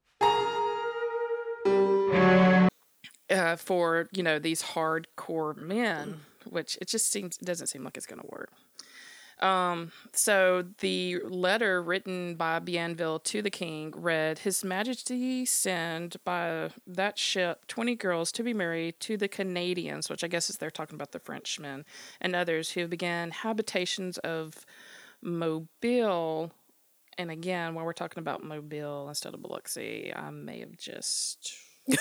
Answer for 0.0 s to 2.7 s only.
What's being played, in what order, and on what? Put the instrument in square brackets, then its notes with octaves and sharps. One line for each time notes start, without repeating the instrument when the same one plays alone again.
[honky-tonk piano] G#4 A#5 [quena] A#4
[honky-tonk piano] G3
[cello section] D3 F#3 [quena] C#5